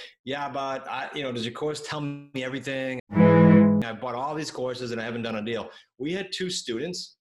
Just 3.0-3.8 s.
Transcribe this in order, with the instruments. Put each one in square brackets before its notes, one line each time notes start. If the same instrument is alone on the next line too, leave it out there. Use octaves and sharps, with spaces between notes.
[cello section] G#2 E3 G#3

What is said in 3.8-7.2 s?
I bought all these courses and I haven't done a deal." We had two students,